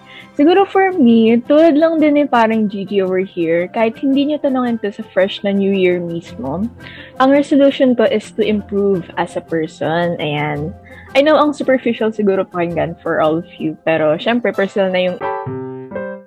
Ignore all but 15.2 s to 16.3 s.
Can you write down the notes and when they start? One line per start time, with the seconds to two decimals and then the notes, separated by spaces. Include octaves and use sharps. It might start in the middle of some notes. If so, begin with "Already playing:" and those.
15.21 G4 A4 C#5 G5 A5 B5
15.46 C3
15.91 G3 C5